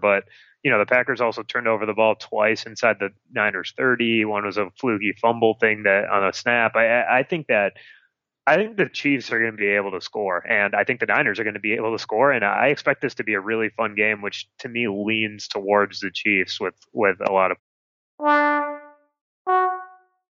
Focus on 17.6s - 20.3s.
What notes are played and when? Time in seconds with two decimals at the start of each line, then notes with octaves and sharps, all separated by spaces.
18.22 D4
19.47 F#4